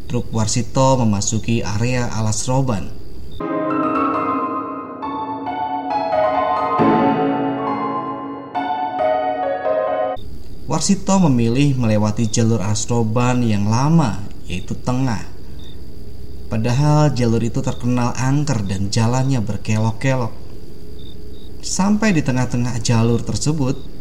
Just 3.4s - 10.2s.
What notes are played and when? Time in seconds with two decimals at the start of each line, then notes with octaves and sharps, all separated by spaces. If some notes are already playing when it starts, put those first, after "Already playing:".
Already playing: C#3 E3 C4 D#4 C6 D#6
3.70 E6
3.83 D#6
3.95 C#6 E6
4.14 C6 D#6
5.02 A5 C#6
5.46 F#5 A5
5.90 E5 G#5
6.12 D#5 F#5
6.24 C6
6.34 F#5 A5
6.56 C6 D#6
6.78 C3 E3 A3 C#4 F#5 A5
7.58 C#6
7.67 G#5 C6
8.55 F#5 A5
8.99 D#5 F#5
9.43 C#5
9.65 C5 D#5
9.87 D#5 F#5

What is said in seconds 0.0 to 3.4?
truk Warsito memasuki area Alas Roban.